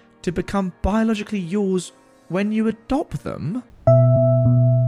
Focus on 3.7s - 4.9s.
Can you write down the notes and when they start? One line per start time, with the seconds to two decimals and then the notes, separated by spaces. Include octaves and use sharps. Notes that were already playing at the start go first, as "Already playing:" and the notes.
3.87 B2 E5
4.16 B2
4.45 B2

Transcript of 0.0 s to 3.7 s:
to become biologically yours when you adopt them?